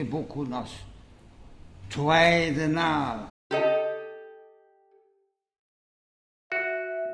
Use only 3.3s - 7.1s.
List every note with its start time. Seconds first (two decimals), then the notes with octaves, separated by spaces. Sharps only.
3.51 G4 A4 D#5
6.52 F#4 E5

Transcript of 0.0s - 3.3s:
Бог у нас. Това е една